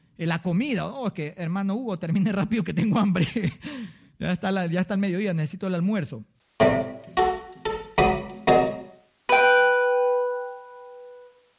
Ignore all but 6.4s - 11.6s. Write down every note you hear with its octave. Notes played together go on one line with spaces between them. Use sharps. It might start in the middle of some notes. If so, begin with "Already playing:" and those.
A2 C3 G3
F#4 A4
A4
C#2 F#3 B5 D6 D#6
C2 F#3 G#4 D#5 A5
B4 G5